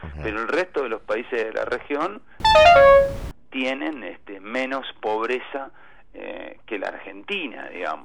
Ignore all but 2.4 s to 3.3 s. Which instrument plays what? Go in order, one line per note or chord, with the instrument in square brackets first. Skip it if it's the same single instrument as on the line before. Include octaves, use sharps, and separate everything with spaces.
[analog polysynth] A5
D#5
F5
C#5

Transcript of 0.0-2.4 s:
pero el resto de los países de la región